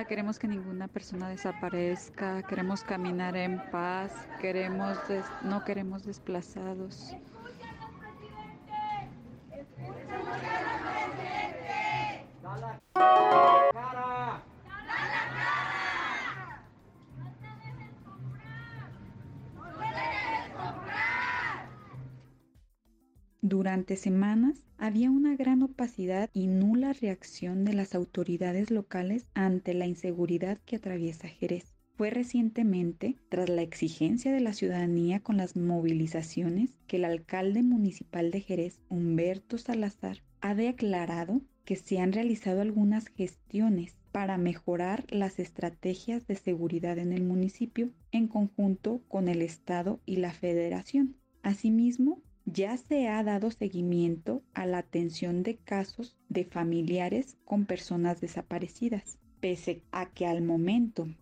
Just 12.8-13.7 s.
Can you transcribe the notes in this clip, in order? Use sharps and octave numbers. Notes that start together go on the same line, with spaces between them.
F#4 D#5
G#4 B5
C#5 D#5 F5 C6
C#5 B5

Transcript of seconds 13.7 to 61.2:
cara! Durante semanas había una gran opacidad y nula reacción de las autoridades locales ante la inseguridad que atraviesa Jerez. Fue recientemente, tras la exigencia de la ciudadanía con las movilizaciones, que el alcalde municipal de Jerez, Humberto Salazar, ha declarado que se han realizado algunas gestiones para mejorar las estrategias de seguridad en el municipio en conjunto con el Estado y la Federación. Asimismo, ya se ha dado seguimiento a la atención de casos de familiares con personas desaparecidas. Pese a que al momento